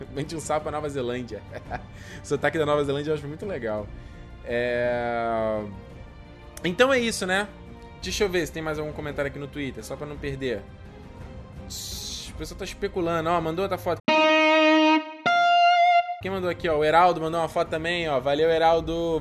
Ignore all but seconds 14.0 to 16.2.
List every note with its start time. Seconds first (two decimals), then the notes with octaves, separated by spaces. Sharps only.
14.09 D#4
15.26 F5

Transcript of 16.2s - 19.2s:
Quem mandou aqui, ó? O Heraldo mandou uma foto também, ó. Valeu, Heraldo.